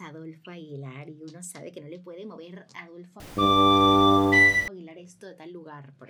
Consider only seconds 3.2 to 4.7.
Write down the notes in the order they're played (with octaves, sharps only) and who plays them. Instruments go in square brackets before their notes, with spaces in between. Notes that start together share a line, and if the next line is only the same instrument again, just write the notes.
[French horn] G2 [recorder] D6
[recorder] B6